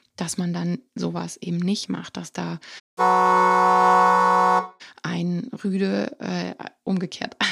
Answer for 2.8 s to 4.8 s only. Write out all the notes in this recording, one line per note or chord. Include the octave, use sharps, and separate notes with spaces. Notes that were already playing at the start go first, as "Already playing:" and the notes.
F#3 F#4 A4 B4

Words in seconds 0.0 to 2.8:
dass man dann sowas eben nicht macht, dass da